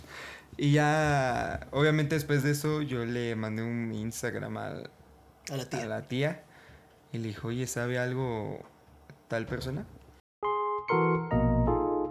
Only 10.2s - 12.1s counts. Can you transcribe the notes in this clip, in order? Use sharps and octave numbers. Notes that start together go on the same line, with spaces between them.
G#4 C6
E3 F#4 A4 A#4 C6 C#7
A#1 B2 A#3 D#5 A#5
D#4 F4 G#4 A4